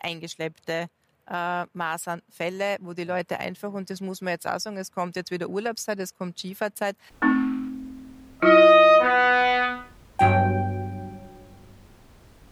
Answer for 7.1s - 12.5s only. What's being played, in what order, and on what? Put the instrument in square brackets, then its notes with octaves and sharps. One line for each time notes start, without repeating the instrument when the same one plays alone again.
[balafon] A3 C4 D#4
[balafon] F#3 E4 F4 [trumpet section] D#5
[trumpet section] B3
[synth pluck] G1 G2 F#3 G5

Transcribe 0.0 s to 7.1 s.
eingeschleppte äh, Masernfälle, wo die Leute einfach, und das muss man jetzt auch sagen, es kommt jetzt wieder Urlaubszeit, es kommt Skifahrzeit,